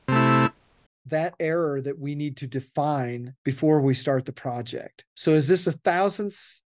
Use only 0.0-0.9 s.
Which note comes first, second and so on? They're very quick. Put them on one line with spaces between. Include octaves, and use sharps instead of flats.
C3 A3 E4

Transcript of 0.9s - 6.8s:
that error that we need to define before we start the project. So is this a thousandth